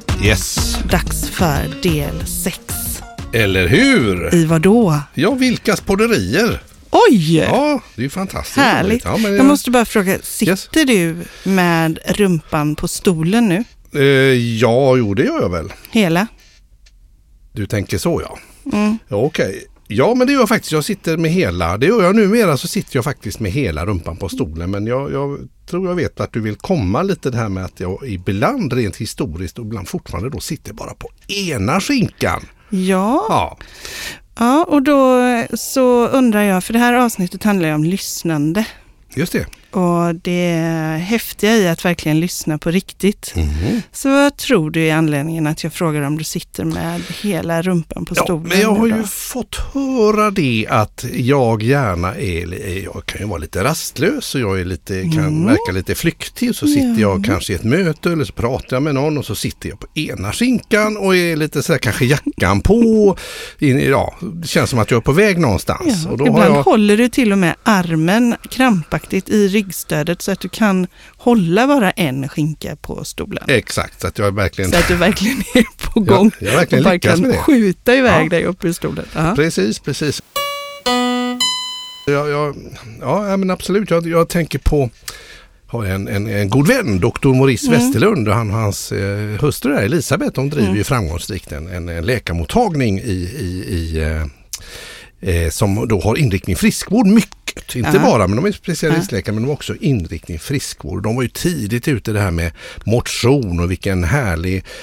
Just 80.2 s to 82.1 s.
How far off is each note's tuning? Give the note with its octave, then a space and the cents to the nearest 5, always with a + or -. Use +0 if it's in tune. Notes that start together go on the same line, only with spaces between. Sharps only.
C#5 +45
B3 +0
B5 +35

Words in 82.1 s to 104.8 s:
Jag, jag, ja, men absolut. Jag, jag tänker på har en, en, en god vän, doktor Maurice Mm. Westerlund och han och hans eh, hustru där, Elisabeth, de driver Mm. ju framgångsrikt en, en, en läkarmottagning i, i, i eh, eh, som då har inriktning friskvård mycket. Inte Ja. bara, men de är specialistläkare men de har också inriktning friskvård. De var ju tidigt ute det här med motion och vilken härlig